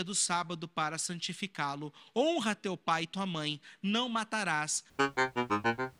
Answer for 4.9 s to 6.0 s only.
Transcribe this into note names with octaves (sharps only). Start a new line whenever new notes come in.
C#3
C3
B2
G#2
A#2
C3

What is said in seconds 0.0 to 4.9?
do sábado para santificá-lo. Honra teu pai e tua mãe. Não matarás,